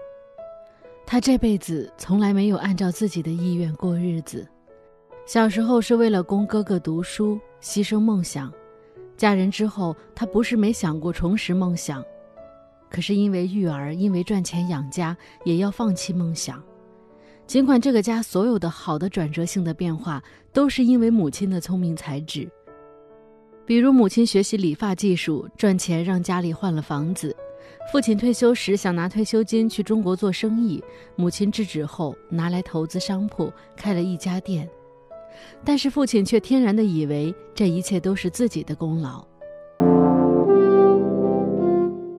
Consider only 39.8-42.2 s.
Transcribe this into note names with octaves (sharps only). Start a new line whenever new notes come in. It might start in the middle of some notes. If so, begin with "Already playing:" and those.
Already playing: F2 D3 F3
E2 C3 G3 G4
G4
F4